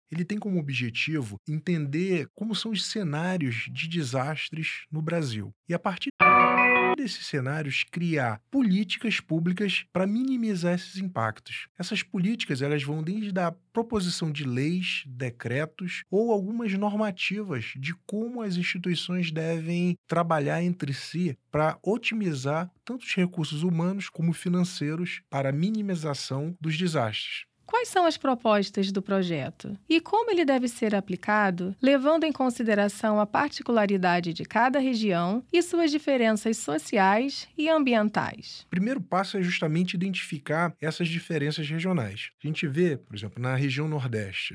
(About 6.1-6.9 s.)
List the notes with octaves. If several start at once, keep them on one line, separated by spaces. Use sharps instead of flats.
F#3 B3 D5
C#5
B4
F#3 B3 F#4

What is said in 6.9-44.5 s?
desses cenários, criar políticas públicas para minimizar esses impactos. Essas políticas elas vão desde a proposição de leis, decretos ou algumas normativas de como as instituições devem trabalhar entre si para otimizar tanto os recursos humanos como financeiros para a minimização dos desastres. Quais são as propostas do projeto e como ele deve ser aplicado, levando em consideração a particularidade de cada região e suas diferenças sociais e ambientais? O primeiro passo é justamente identificar essas diferenças regionais. A gente vê, por exemplo, na região Nordeste,